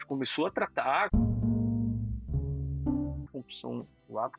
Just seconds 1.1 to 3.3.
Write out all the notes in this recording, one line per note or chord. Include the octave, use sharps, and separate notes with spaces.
B1 A2 G#3 A#3
G#3 A#3
D2
C#3
C4 D4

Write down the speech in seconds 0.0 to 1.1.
começou a tratar a